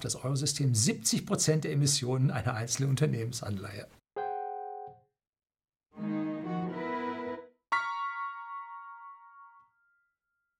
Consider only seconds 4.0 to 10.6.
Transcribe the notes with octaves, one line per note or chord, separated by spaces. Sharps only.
G#4 C5 F#5 G5
D#3 G#3 A#3 D#4
D#3 F3 F#4
B3 E4 A#4 B4
A#5 C#6 F6 B6